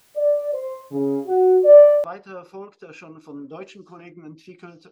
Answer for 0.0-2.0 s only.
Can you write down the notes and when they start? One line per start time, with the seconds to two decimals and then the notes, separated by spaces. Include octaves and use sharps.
0.16 D5
0.53 C5
0.91 C#3
1.25 F#4
1.64 D5